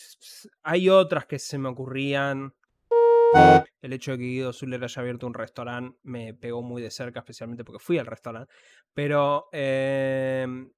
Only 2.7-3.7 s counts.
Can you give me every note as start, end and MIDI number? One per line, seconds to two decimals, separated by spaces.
2.92 3.47 70
3.34 3.57 41
3.34 3.57 51
3.34 3.57 78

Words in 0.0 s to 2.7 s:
hay otras que se me ocurrían.